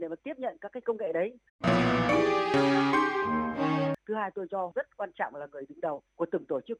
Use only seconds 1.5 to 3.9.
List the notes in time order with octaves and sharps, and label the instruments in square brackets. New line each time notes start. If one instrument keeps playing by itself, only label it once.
[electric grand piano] B1 A#2 [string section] E3 B3 [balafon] F3 C#5
[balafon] D#4 E4 [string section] G4 G#4 [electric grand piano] D5
[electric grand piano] C#3 C#4
[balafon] D#4 [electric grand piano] C6 G6
[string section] D#2
D#3 C#4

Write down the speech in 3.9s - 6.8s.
Thứ hai tôi cho rất quan trọng là người đứng đầu của từng tổ chức,